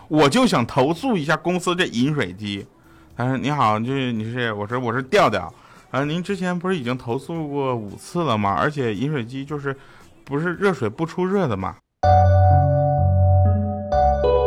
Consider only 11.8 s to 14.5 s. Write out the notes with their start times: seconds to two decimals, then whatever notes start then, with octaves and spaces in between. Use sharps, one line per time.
12.03 F#2 D5 F#5
12.51 C#3
12.98 F#2
13.45 G#3
13.92 C#2 D5 F#5
14.24 G#4 B4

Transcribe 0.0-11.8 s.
我就想投诉一下公司这饮水机。”他说：“你好，就是你是？”我说：“我是调调。”啊，您之前不是已经投诉过五次了吗？而且饮水机就是不是热水不出热的嘛？